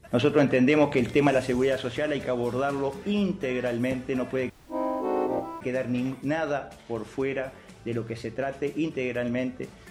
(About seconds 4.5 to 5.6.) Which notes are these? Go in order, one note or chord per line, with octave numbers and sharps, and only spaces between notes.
C4 D#4 E4
G#3 C4 D4 D#4 F#4 A4
A#2 F3 C4 D4 D#4 G4
E4 E5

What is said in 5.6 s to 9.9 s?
quedar ni nada por fuera de lo que se trate integralmente